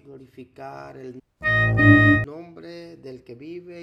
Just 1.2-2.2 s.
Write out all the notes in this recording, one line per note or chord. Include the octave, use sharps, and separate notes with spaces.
A1 D#5
G#2 D4 D#5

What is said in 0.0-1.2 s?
glorificar el